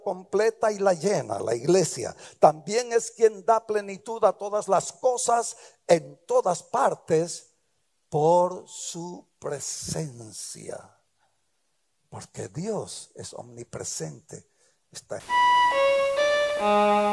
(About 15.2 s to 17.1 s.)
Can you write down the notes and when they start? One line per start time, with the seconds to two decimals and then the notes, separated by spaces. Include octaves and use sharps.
15.30 B5
15.74 C#5
16.17 D5
16.61 G#3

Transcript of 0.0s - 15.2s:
completa y la llena, la iglesia. También es quien da plenitud a todas las cosas en todas partes por su presencia. Porque Dios es omnipresente, está